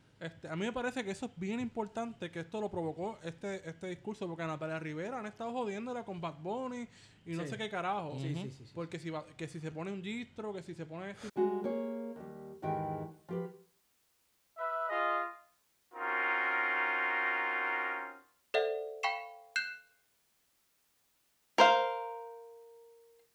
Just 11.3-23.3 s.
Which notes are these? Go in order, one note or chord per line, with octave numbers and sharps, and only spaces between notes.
G3 G#3 F#4 G#4
A#3 G#4 C#5
D#2 G3
E2 G#2 D#3 E3 G4 G5
F3 G4 B4
B4 E5
F4 G#4 D#5
C4 C#4 D#4 F4 F#4 A#4
A4 C5 D5 E5 F#5
F5 G5 B5 C#6 C7 E7
F#6 G6 C7 E7
A#4 C5 F5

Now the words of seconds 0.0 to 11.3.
Este, a mí me parece que eso es bien importante, que esto lo provocó este, este discurso, porque a Natalia Rivera han estado jodiéndola con Bad Bunny y no Sí. sé qué carajo. Sí, sí, sí, sí. Porque si, va- que si se pone un gistro, que si se pone esto y